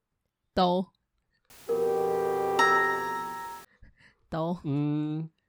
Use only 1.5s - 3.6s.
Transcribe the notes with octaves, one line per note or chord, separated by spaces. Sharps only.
F2 B2 G4 A#4
A#5 E6 G#6